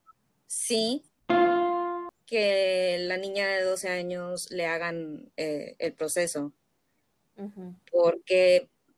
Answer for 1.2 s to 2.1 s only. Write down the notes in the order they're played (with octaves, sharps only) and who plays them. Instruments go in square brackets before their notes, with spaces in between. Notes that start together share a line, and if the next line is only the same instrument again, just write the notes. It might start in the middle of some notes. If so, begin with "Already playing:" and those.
[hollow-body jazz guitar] F4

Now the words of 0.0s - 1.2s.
sí